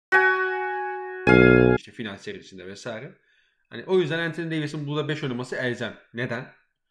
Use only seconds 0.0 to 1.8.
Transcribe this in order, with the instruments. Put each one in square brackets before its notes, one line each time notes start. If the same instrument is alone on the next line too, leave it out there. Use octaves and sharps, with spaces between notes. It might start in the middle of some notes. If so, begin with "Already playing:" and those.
[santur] F#4 G#5
[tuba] B1 [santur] F5 G#5